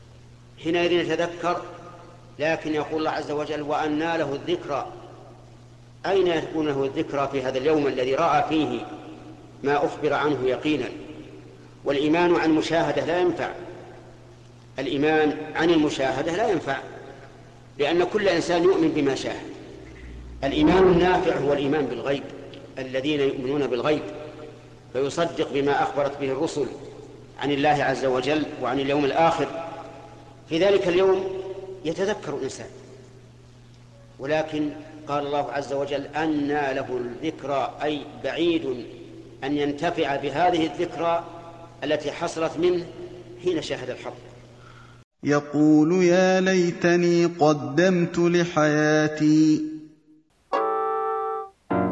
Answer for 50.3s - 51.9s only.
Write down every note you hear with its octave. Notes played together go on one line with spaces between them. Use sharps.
G#3 E4 G4 A4 C#5
F#2 A#2 D4 F5